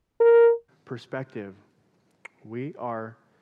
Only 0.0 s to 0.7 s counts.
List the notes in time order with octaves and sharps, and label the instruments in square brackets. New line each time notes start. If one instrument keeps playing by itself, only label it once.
[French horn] A#4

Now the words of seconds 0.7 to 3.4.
perspective. We are